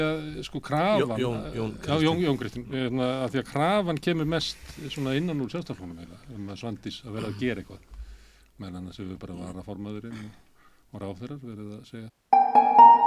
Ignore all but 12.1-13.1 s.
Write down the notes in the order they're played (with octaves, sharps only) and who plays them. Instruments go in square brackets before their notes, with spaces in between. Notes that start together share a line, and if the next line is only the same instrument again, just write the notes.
[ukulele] G5
G#5
A#5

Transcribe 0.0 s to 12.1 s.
að sko krafan, Jón- Jón- Jón já, Kristinn. Jón, Jón Kristinn, hérna, að því að krafan kemur mest svona innan úr sjálfstaflónum eða um að Svandís að vera að gera eitthvað. Menn annars hefur bara varaformaðurinn og, ráþeirar verið að segja